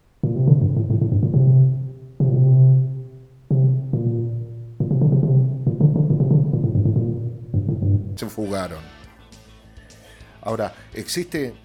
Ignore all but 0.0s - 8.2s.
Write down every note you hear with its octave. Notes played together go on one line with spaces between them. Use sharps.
A#2
C3
D3
G2
A2
A2
A2
G2
A#2
C3
C3
A#2
C3
C3
A#2
A#2
C3
D3
C3
C3
A#2
D3
D3
A#2
C3
D3
A#2
A2
G2
A2
A#2
G2
A2
G2